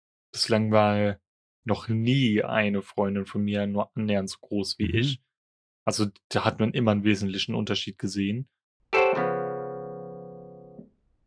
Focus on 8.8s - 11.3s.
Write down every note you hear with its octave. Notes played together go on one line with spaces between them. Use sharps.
G4 A4 C5 C#5 F#5
C#3 F3 B3